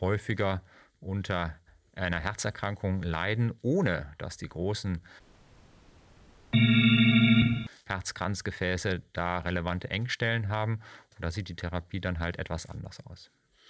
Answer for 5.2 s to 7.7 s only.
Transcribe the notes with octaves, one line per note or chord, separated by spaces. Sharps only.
A#2 C#3 A3 A#3